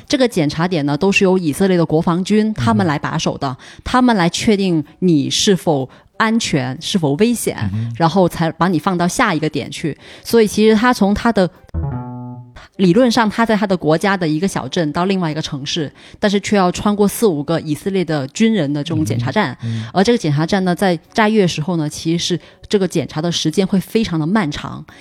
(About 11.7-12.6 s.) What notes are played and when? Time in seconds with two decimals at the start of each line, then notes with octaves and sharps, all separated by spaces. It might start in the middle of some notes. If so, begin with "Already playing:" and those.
11.74 E2
11.83 C#3
11.91 B2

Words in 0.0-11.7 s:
这个检查点呢，都是由以色列的国防军他们来把守的，他们来确定你是否。安全是否危险，然后才把你放到下一个点去。所以其实他从他的